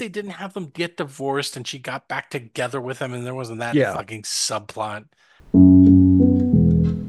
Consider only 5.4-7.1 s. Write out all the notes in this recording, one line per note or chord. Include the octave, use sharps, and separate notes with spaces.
F#2
F#2
B3
E1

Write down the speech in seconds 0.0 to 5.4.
they didn't have them get divorced and she got back together with him and there wasn't that Yeah. fucking subplot.